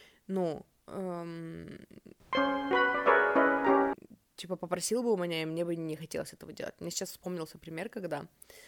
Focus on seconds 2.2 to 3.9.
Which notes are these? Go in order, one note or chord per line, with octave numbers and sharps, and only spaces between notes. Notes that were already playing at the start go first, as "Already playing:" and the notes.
C#4 C5 C6
F#4 B4 B5
D5
G#4 A#4 B4 C#5 D5 E5
C#4 E4 B4 D#5
C#4 G4 A#5